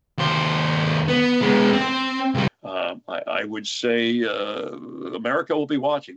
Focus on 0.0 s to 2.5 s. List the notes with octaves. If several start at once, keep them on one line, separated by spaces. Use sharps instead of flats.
D#2 C5
B3
G#3 B3
C4
C#2 G3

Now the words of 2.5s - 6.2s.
um, I, I, would say uh, America will be watching.